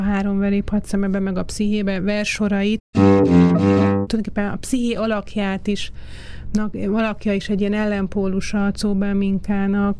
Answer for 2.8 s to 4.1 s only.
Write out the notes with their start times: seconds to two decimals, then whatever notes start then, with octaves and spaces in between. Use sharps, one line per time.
2.96 G2
3.27 F2
3.59 G2